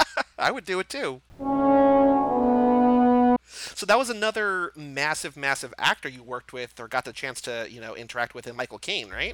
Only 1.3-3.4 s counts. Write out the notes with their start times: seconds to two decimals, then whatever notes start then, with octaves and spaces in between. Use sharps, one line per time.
1.40 D2 D3 C#4
2.25 B3